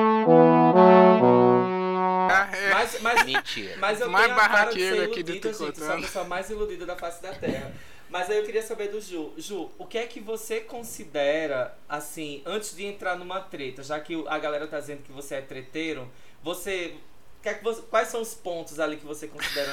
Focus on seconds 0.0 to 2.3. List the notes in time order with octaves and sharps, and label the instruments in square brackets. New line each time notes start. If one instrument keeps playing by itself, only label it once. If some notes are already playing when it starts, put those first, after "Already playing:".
Already playing: [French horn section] A3
[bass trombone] E3 [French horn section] B3
[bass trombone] F#3 [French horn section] A3
[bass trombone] B2 [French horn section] F#3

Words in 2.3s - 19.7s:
tá. É. Mas, mas, Mentira. mas eu Mais tenho a cara de barraqueiro ser aqui do iludida, gente. Sou a pessoa mais iludida da face da Terra. Mas aí eu queria saber do Ju. Ju, o que é que você considera, assim, antes de entrar numa treta, já que a galera tá dizendo que você é treteiro, você. que é que você- quais são os pontos ali que você considera